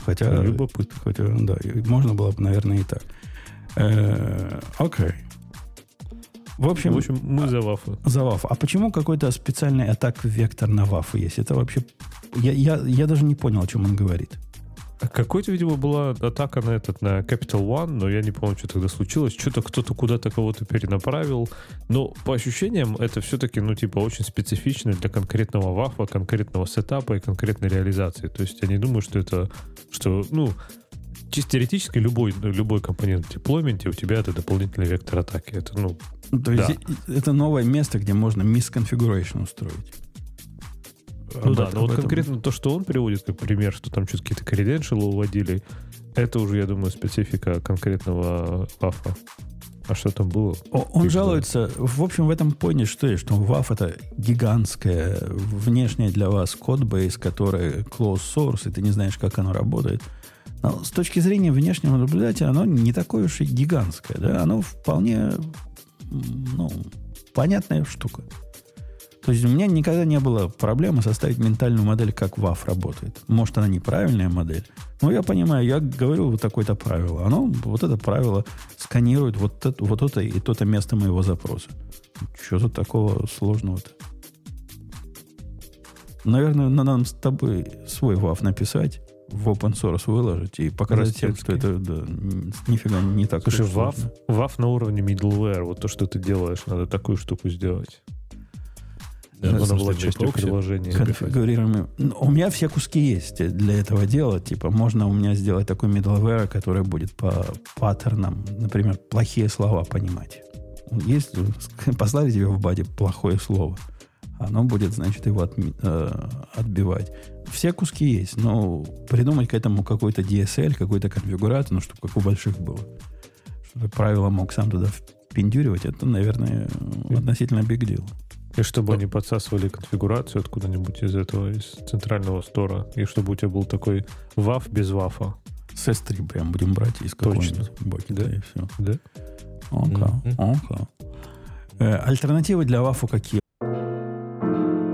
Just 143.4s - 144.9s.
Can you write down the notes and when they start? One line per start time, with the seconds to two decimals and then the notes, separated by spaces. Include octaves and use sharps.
143.61 B2 A3 F4
144.41 G#2 F3 A3 F4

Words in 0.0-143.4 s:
Хотя, Любопытно. хотя да, можно было бы, наверное, и так. Э, Окей. В общем, В общем, мы за вафы. за ваф. А почему какой-то специальный атак вектор на вафу есть? Это вообще... Я, я, я даже не понял, о чем он говорит. Какой-то, видимо, была атака на этот, на Capital One, но я не помню, что тогда случилось. Что-то кто-то куда-то кого-то перенаправил. Но по ощущениям это все-таки, ну, типа, очень специфично для конкретного вафа, конкретного сетапа и конкретной реализации. То есть я не думаю, что это, что, ну, чисто теоретически любой, любой компонент в деплойменте у тебя это дополнительный вектор атаки. Это, ну, То есть Да. это новое место, где можно мисконфигурейшн устроить. Ну да, этом- но вот этом- конкретно то, что он приводит как пример, что там что-то какие-то креденшалы уводили, это уже, я думаю, специфика конкретного вафа. А что там было? О- Он Фиг жалуется, в общем, в этом понял, что, есть, что WAF это гигантская внешняя для вас кодбейс, которая closed source, и ты не знаешь, как оно работает. Но с точки зрения внешнего наблюдателя, оно не такое уж и гигантское. Да? Оно вполне ну, понятная штука. То есть у меня никогда не было проблемы составить ментальную модель, как WAF работает. Может, она неправильная модель. Но я понимаю, я говорю вот такое-то правило. Оно, вот это правило, сканирует вот это, вот это и то-то место моего запроса. Что тут такого сложного-то? Наверное, надо нам с тобой свой WAF написать, в open source выложить и показать всем, что это да, нифига не так. Слушай, WAF. WAF на уровне middleware, вот то, что ты делаешь, надо такую штуку сделать. Да, была для частью прокси? приложения. конфигурируемый. Ну, У меня все куски есть для этого дела. Типа, можно у меня сделать такой middleware, который будет по паттернам, например, плохие слова понимать. Есть, послали тебе в баде плохое слово. Оно будет, значит, его отми- э, отбивать. Все куски есть, но придумать к этому какой-то DSL, какую-то конфигурацию, ну, чтобы как у больших было. Чтобы правило мог сам туда впендюривать, это, наверное, относительно big deal. И чтобы они подсасывали конфигурацию откуда-нибудь из этого, из центрального стора. И чтобы у тебя был такой WAF без WAF. С S3 прям будем брать из какого-нибудь бокета Да. и все. Да? Ока, Мгм. ока. Э, Альтернативы для WAF какие?